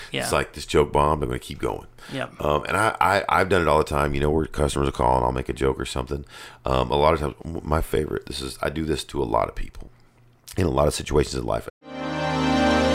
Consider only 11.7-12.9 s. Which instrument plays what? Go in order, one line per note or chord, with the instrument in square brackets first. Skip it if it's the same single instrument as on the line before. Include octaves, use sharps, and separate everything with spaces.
[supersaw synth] D#2 D#3 C4 D4 G5